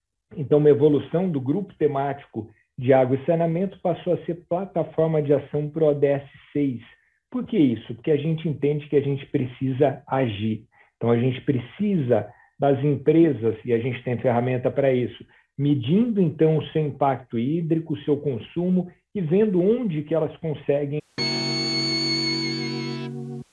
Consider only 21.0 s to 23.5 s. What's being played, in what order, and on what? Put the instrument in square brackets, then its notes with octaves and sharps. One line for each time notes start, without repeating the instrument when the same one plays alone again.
[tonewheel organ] C#3 A#3 F#4 [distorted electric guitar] E4 A#4 [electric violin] C#7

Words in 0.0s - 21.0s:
Então, uma evolução do grupo temático de água e saneamento passou a ser plataforma de ação para o ODS 6. Por que isso? Porque a gente entende que a gente precisa agir. Então, a gente precisa das empresas, e a gente tem ferramenta para isso, medindo então o seu impacto hídrico, o seu consumo e vendo onde que elas conseguem,